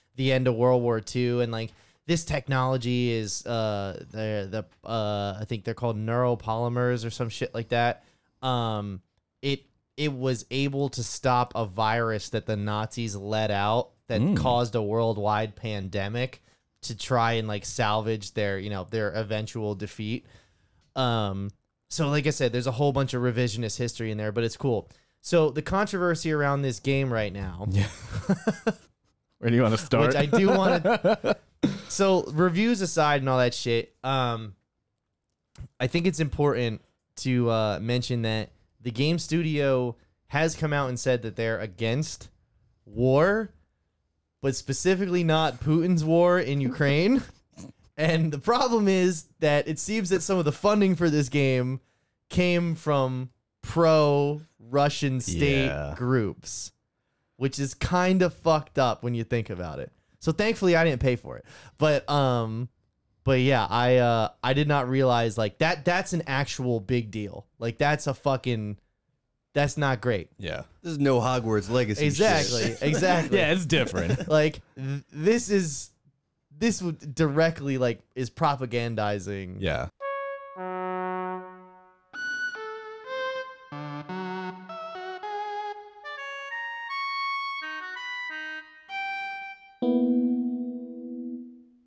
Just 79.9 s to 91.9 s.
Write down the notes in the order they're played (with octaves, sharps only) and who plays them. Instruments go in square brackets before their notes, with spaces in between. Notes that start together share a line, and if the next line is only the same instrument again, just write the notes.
[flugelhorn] C#5
F#3
[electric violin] F#6
A4
C5
[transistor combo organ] D3
F#3
E5
F#4
G#4
[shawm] D5
C#5
A#5
C#6
D#4
F#4
B5
D#4
[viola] G5
[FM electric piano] A#3 B3 E4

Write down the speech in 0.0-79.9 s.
the end of World War II, and like this technology is uh the the uh I think they're called neuropolymers or some shit like that. Um, it it was able to stop a virus that the Nazis let out that caused a worldwide pandemic to try and like salvage their you know their eventual defeat. Um, so like I said, there's a whole bunch of revisionist history in there, but it's cool. So the controversy around this game right now, Yeah. Where do you want to start? which I do want to. so reviews aside and all that shit, um, I think it's important to uh, mention that the game studio has come out and said that they're against war, but specifically not Putin's war in Ukraine. And the problem is that it seems that some of the funding for this game came from pro Russian state Yeah. groups, which is kind of fucked up when you think about it. So thankfully I didn't pay for it. But um but yeah, I uh I did not realize like that that's an actual big deal. Like that's a fucking that's not great. Yeah. This is no Hogwarts Legacy. Exactly. shit. Exactly. Yeah, it's different. like th- this is this would directly like is propagandizing Yeah.